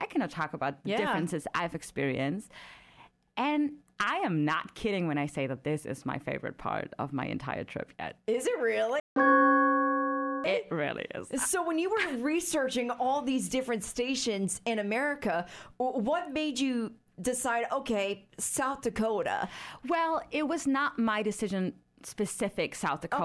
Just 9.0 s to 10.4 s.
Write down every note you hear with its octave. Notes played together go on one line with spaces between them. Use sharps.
C#4 C5 C#6 G#6